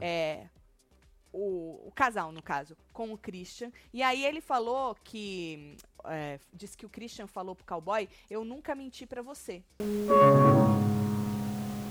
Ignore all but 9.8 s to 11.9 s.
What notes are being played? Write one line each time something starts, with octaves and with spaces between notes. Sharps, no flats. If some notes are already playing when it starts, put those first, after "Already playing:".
Already playing: G#3
G#3 C#5
C#3
B2
A2
G#2